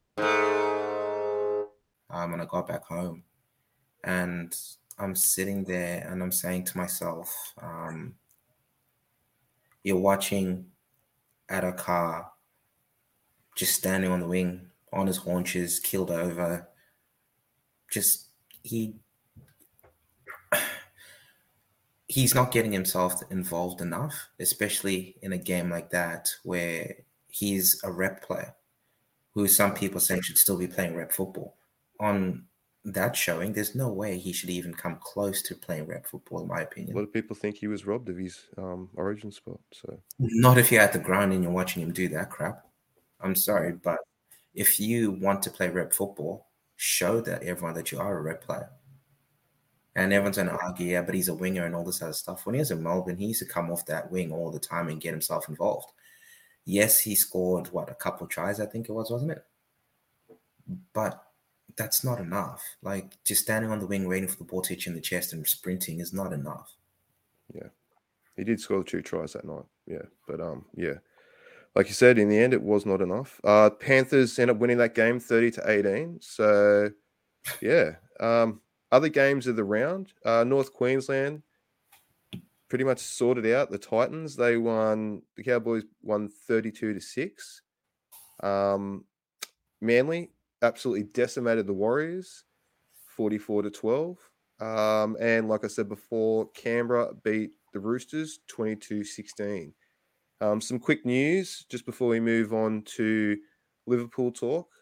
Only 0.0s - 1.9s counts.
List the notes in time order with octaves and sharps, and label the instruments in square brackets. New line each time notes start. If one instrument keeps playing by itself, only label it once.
[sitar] G#2 A3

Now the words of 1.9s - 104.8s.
Um, when I got back home, and I'm sitting there and I'm saying to myself, um, "You're watching Addo-Carr just standing on the wing on his haunches, killed over. Just he he's not getting himself involved enough, especially in a game like that where he's a rep player who some people say should still be playing rep football. On that showing, there's no way he should even come close to playing rep football, in my opinion. A lot of people think he was robbed of his um, origin spot. So Not if you're at the ground and you're watching him do that crap. I'm sorry, but if you want to play rep football, show that everyone that you are a rep player. And everyone's going to argue, yeah, but he's a winger and all this other stuff. When he was in Melbourne, he used to come off that wing all the time and get himself involved. Yes, he scored what a couple tries, I think it was, wasn't it? But that's not enough. Like just standing on the wing, waiting for the ball to hit you in the chest and sprinting is not enough. Yeah. He did score two tries that night. Yeah, but um, yeah, like you said, in the end, it was not enough. Uh, Panthers end up winning that game, thirty to eighteen. So, yeah. Um, other games of the round, uh, North Queensland pretty much sorted out the Titans. They won. The Cowboys won thirty-two to six. Um, Manly absolutely decimated the Warriors, forty-four to twelve. Um, and like I said before, Canberra beat the Roosters 22 16. Um, some quick news just before we move on to Liverpool talk.